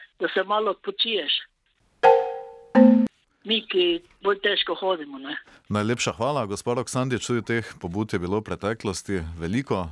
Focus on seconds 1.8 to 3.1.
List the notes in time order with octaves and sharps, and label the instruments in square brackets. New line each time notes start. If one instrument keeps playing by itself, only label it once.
[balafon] A#4 C5 F#5 G5 A5
A3 B3 C5